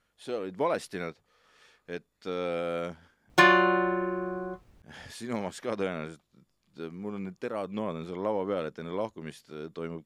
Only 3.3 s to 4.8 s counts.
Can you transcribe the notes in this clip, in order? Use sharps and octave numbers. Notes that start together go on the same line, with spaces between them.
F#3 F4 D5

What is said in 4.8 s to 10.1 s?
sinu omas ka tõenäoliselt, et mul on need teravad noad on seal laua peal, et enne lahkumist äh, toimub